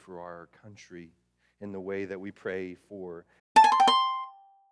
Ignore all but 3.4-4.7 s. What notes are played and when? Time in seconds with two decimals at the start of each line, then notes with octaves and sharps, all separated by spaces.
3.56 A5
3.64 G#5
3.72 C6
3.80 G5
3.88 C6